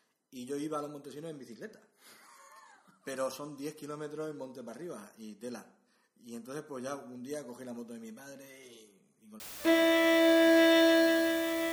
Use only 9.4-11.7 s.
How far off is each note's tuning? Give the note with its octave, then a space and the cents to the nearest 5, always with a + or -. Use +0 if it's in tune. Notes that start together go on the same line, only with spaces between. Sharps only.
E4 +0 D5 +0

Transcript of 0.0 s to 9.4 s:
y yo iba a los Montesinos en bicicleta. Pero son 10 kilómetros en monte para arriba y tela. Y entonces pues ya un día cogí la moto de mi padre y, y con